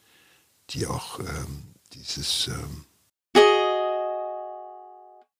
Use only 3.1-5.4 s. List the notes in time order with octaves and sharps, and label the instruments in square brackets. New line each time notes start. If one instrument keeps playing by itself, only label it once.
[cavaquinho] F#4 G#4 D#5